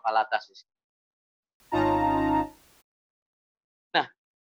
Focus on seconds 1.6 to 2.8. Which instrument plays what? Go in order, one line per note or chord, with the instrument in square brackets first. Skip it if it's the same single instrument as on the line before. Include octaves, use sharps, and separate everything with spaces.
[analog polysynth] G#1 C#4 D#4 F4 A5 A#5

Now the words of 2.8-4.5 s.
Nah,